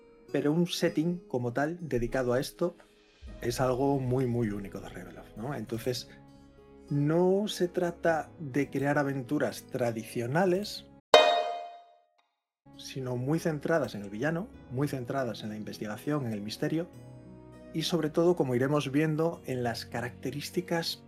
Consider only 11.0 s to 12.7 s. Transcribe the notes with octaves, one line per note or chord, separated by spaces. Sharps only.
D#5 F5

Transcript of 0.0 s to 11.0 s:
pero un setting como tal dedicado a esto es algo muy muy único de Ravenloft, ¿no? Entonces, no se trata de crear aventuras tradicionales,